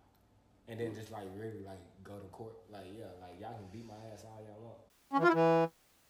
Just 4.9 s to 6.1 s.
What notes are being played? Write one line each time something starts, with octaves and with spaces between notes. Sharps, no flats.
C#4
E3
F4
E4
E3